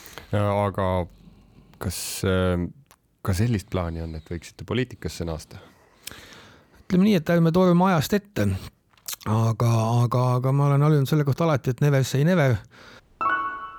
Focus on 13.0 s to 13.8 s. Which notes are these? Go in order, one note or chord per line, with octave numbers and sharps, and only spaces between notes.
C#6 E6 F#6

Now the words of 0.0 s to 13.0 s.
aga kas ka sellist plaani on, et võiksite poliitikasse naasta? ütleme nii, et ärme torma ajast ette, aga, aga, aga ma olen harjunud selle kohta alati, et never say never.